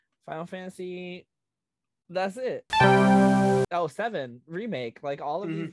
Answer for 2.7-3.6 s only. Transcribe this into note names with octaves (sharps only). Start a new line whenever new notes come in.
A5
C3 G3 G5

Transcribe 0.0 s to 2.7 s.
Final Fantasy that's it.